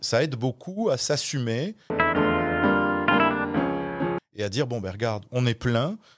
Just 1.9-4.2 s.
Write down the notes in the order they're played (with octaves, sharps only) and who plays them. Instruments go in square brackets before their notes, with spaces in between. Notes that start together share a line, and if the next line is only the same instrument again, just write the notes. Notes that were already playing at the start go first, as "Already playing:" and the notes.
Already playing: [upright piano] F1 E2 D3 A3 D4
[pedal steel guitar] E4
[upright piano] F1 E2 D3 A3 D4 [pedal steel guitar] F4
[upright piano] F2 D3 G3 A#3
[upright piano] F2 D3 G3 A#3 [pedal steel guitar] F4
[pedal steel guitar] E4
D4
[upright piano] C#2 C#3 F3 C#4
C#3 F3 C#4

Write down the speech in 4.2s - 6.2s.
et à dire, bon, ben regarde, on est plein.